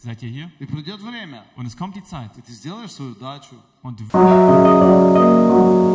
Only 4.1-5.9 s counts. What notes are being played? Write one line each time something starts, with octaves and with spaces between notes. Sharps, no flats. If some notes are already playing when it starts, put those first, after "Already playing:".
F#3 D#5
E5
C#3 D#5
D#5
F#3 D5
A#3 D#5
F#3